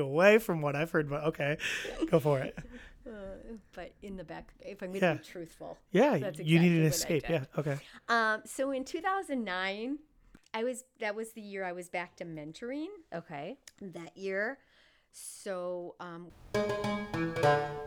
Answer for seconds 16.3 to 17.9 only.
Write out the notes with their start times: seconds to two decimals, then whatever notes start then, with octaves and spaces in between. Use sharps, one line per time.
16.54 G#3
16.69 G#3
16.84 G#3
17.14 E3
17.36 E3
17.43 D3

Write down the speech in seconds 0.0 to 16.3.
away from what I've heard, but okay, go for it. Uh, but in the back, if I'm going to Yeah. be truthful. Yeah, That's you need an escape. Yeah, okay. Um, so in 2009, I was, that was the year I was back to mentoring. okay. that year. So um,